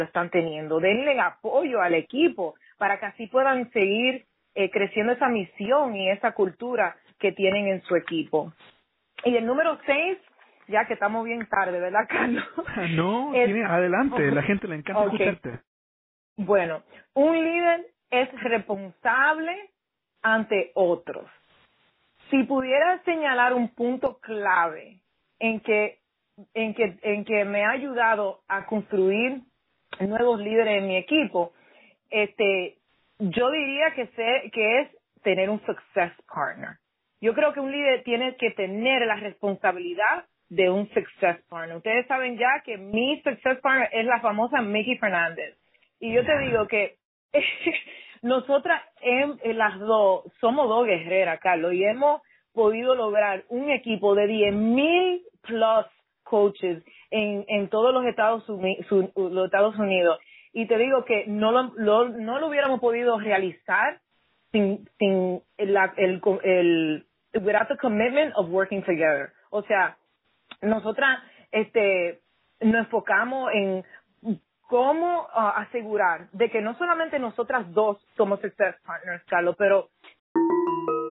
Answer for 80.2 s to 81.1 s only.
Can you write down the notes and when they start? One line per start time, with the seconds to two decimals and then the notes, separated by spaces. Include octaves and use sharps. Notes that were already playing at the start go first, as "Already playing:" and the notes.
80.36 E4
80.50 F4
80.67 B5
80.88 A#4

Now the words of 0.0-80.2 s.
están teniendo. Denle apoyo al equipo para que así puedan seguir eh, creciendo esa misión y esa cultura que tienen en su equipo. Y el número seis, ya que estamos bien tarde, ¿verdad, Carlos? No, adelante, la gente le encanta escucharte. Bueno, un líder es responsable ante otros. Si pudiera señalar un punto clave en que, en que, en que me ha ayudado a construir nuevos líderes en mi equipo, este, yo diría que, sé, que es tener un success partner. Yo creo que un líder tiene que tener la responsabilidad de un success partner. Ustedes saben ya que mi success partner es la famosa Mickey Fernández. Y yo te digo que nosotras en, las dos somos dos guerreras, Carlos, y hemos podido lograr un equipo de 10.000 plus coaches en, en todos los Estados, Unidos y te digo que no lo, no lo hubiéramos podido realizar sin, sin la, el, el, without the commitment of working together. O sea, nosotras, este, nos enfocamos en cómo uh, asegurar de que no solamente nosotras dos somos success partners, Carlos, pero